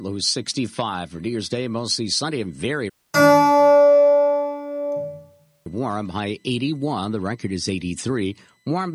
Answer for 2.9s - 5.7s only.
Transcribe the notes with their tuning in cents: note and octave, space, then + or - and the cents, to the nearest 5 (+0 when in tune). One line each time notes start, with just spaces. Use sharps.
D4 -30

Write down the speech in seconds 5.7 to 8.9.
warm, high 81. The record is 83. Warm